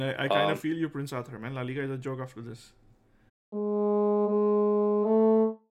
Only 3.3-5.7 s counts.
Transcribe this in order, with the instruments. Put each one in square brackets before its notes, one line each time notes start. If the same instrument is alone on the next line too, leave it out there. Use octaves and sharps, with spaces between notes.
[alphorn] G#3
G#3
A3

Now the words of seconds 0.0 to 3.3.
I, I kind Um, of feel you, Prince Arthur, man. La Liga is a joke after this.